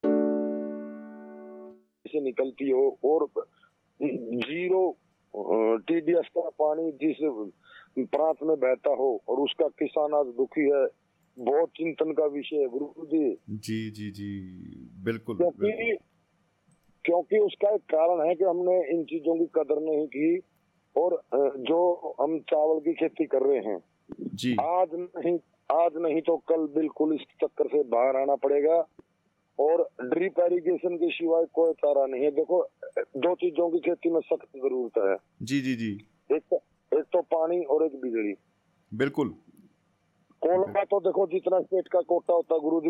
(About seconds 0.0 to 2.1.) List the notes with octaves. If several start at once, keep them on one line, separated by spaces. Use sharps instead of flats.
A3 D4 F#4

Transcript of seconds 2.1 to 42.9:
से निकलती हो और ज़ीरो टीडीएस का पानी जिस प्रांत में बहता हो और उसका किसान आज दुखी है बहुत चिंतन का विषय है गुरु जी। जी जी जी बिल्कुल बिल्कुल। क्योंकि क्योंकि उसका एक कारण है कि हमने इन चीज़ों की कदर नहीं की और जो हम चावल की खेती कर रहे हैं जी। आज नहीं आज नहीं तो कल बिल्कुल इस चक्कर से बाहर आना पड़ेगा। और ड्रिप एरिगेशन के सिवाय कोई चारा नहीं है। देखो दो चीज़ों की खेती में सख्त ज़रूरत है। जी जी जी। एक तो एक तो पानी और एक बिजली। बिल्कुल। कोलका तो देखो जितना स्टेट का कोटा होता है गुरु जी